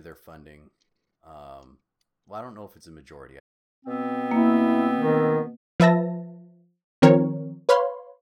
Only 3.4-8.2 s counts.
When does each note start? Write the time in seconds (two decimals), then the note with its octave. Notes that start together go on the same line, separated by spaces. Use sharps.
3.85 B2 B3 C4
4.31 A#3 E4
4.98 D#3
5.80 F3 B4 E5 A5 A#6
7.02 D#3 F3 C4 A#4 C#5
7.69 B4 C#5 F5 B5 C6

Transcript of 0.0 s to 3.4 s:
their funding. Um, well, I don't know if it's a majority.